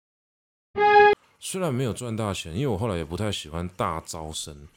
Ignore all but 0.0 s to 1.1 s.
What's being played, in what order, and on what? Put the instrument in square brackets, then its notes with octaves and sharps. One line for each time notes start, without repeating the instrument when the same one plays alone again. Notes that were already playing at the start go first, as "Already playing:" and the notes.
[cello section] G#4 [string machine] G#5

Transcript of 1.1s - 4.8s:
虽然没有赚大钱，因为我后来也不太喜欢大招生，